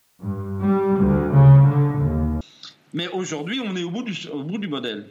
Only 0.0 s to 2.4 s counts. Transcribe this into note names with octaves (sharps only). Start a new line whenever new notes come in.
G2
G3
D2
C#3
D3
D#2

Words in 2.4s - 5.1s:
Mais aujourd'hui, on est au bout, du, au bout du modèle.